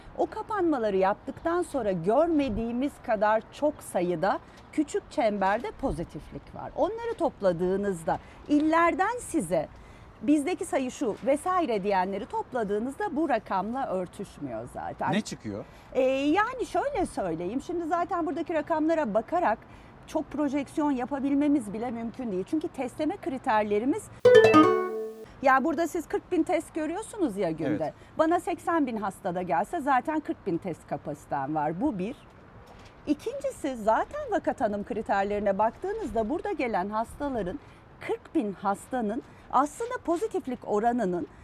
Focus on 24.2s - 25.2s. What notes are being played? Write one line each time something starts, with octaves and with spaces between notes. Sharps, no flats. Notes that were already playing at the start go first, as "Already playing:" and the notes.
B4
A4
E5
D#4
F#4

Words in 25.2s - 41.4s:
ya burada siz 40 bin test görüyorsunuz ya günde. Evet. Bana 80 bin hastada gelse zaten 40 bin test kapasitem var. Bu bir. İkincisi zaten vaka tanım kriterlerine baktığınızda burada gelen hastaların 40 bin hastanın aslında pozitiflik oranının